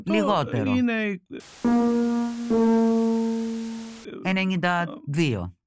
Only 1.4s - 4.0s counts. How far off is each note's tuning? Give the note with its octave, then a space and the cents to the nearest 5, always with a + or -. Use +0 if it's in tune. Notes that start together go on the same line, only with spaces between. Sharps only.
A#3 +25
A#3 -45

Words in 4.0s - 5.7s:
92.